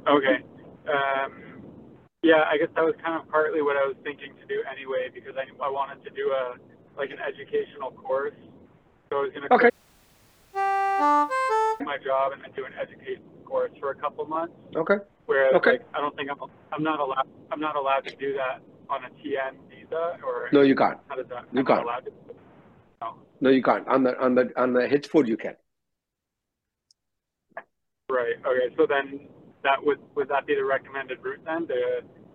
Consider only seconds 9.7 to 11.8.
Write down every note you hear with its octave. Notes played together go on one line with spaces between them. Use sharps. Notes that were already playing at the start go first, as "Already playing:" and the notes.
G4
D4
C5
A4